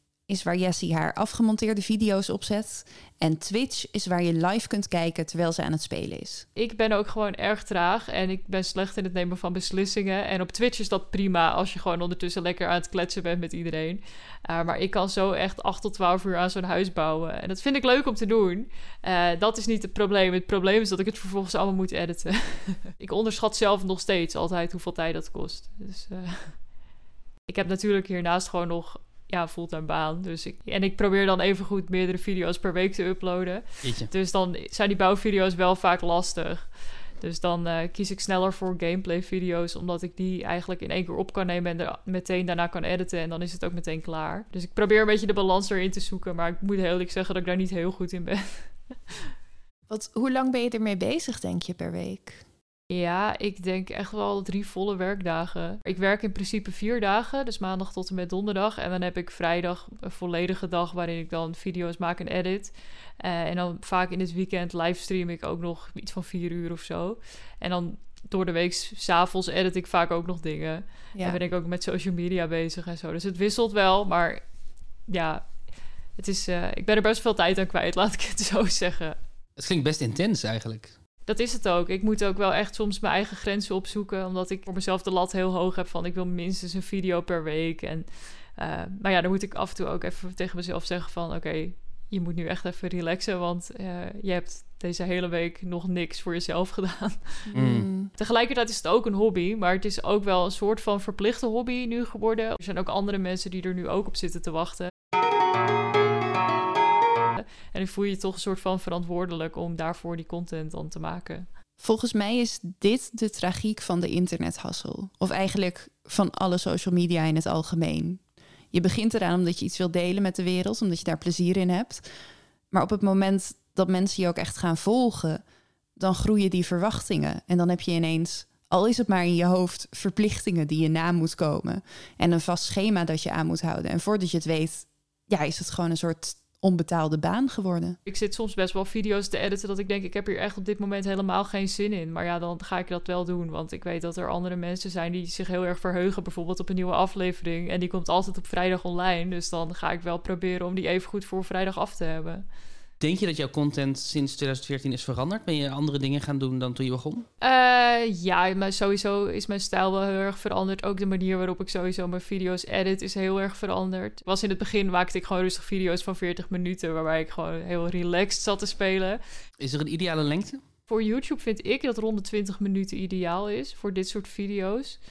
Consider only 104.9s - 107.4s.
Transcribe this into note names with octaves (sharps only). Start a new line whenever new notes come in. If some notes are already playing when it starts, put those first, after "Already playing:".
F#3 G#4
A#4
G#4
F#4
A#2
G#4
A#2 G#4
F#4
F#3
E4
F#3 G#4
A#4
A#2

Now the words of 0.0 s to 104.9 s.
is waar Jessie haar afgemonteerde video's opzet. En Twitch is waar je live kunt kijken terwijl ze aan het spelen is. Ik ben ook gewoon erg traag en ik ben slecht in het nemen van beslissingen. En op Twitch is dat prima als je gewoon ondertussen lekker aan het kletsen bent met iedereen. Uh, maar ik kan zo echt 8 tot 12 uur aan zo'n huis bouwen. En dat vind ik leuk om te doen. Uh, dat is niet het probleem. Het probleem is dat ik het vervolgens allemaal moet editen. ik onderschat zelf nog steeds altijd hoeveel tijd dat kost. Dus, uh, ik heb natuurlijk hiernaast gewoon nog ja, fulltime baan. Dus ik, en ik probeer dan even goed meerdere video's per week te uploaden. Jeetje. Dus dan zijn die bouwvideo's wel vaak lastig. Dus dan uh, kies ik sneller voor gameplay video's, omdat ik die eigenlijk in één keer op kan nemen en er meteen daarna kan editen. En dan is het ook meteen klaar. Dus ik probeer een beetje de balans erin te zoeken, maar ik moet heel eerlijk zeggen dat ik daar niet heel goed in ben. Wat, hoe lang ben je ermee bezig, denk je, per week? Ja, ik denk echt wel drie volle werkdagen. Ik werk in principe vier dagen, dus maandag tot en met donderdag. En dan heb ik vrijdag een volledige dag waarin ik dan video's maak en edit. Uh, en dan vaak in het weekend livestream ik ook nog iets van vier uur of zo. En dan door de week, s'avonds edit ik vaak ook nog dingen. Ja. En ben ik ook met social media bezig en zo. Dus het wisselt wel, maar ja, het is, uh, ik ben er best veel tijd aan kwijt, laat ik het zo zeggen. Het klinkt best intens eigenlijk. Dat is het ook. Ik moet ook wel echt soms mijn eigen grenzen opzoeken. Omdat ik voor mezelf de lat heel hoog heb van ik wil minstens een video per week. En, uh, maar ja, dan moet ik af en toe ook even tegen mezelf zeggen van oké, okay, je moet nu echt even relaxen. Want uh, je hebt deze hele week nog niks voor jezelf gedaan. Mm. Tegelijkertijd is het ook een hobby, maar het is ook wel een soort van verplichte hobby nu geworden. Er zijn ook andere mensen die er nu ook op zitten te wachten.